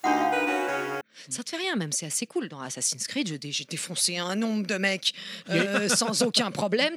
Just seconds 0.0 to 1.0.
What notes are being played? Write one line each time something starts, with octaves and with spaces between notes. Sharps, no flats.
D2 G2 D4 D#4 F#4 F#5
F5
A#4 B4
C#4 F#4
C#3 C#4